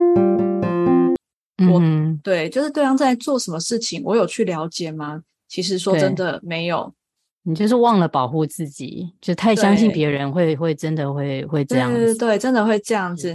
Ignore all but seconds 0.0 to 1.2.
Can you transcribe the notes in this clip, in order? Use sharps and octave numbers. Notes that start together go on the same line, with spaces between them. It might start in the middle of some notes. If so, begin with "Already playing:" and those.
Already playing: F4
G3
G3
F3
C4